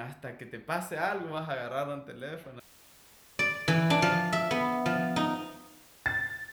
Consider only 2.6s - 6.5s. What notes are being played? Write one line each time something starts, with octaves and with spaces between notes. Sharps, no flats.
D5
E3
D4
F3
E5
B3
F3
D#4
A6